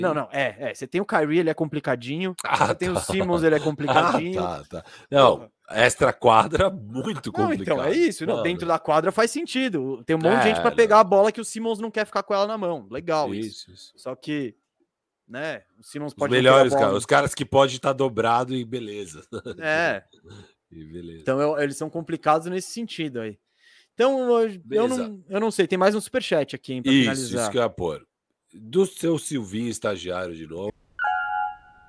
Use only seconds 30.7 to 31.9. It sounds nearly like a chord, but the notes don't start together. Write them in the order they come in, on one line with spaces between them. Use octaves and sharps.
F#6 F6 G#5 F#5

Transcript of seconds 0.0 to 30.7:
Não, não. É, é. Você tem o Kyrie, ele é complicadinho. Ah, você tem o tá. Simmons, ele é complicadinho. Ah, tá, tá. Não, extra quadra, muito complicado. Não, então é isso. Não, dentro da quadra faz sentido. Tem um monte é, de gente para pegar a bola que o Simmons não quer ficar com ela na mão. Legal isso. isso. isso. Só que, né? O Simmons pode. Os melhores, cara. Os caras que pode estar tá dobrado e beleza. É. e beleza. Então eu, eles são complicados nesse sentido aí. Então, eu não, eu não sei, tem mais um superchat aqui, hein, pra isso, finalizar. Isso que eu ia pôr do seu Silvinho estagiário de novo.